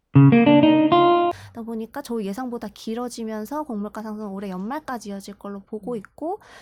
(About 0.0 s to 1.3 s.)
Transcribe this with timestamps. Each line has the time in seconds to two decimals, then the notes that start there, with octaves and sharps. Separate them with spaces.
0.15 C#3
0.32 A#3
0.46 D4
0.63 D#4
0.92 F4